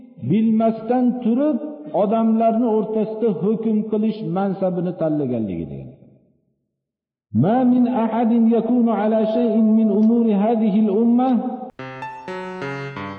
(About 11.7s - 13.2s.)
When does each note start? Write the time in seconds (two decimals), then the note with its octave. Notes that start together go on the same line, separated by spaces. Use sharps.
11.79 C3
12.02 A5
12.28 F#3
12.62 C#3
12.96 G2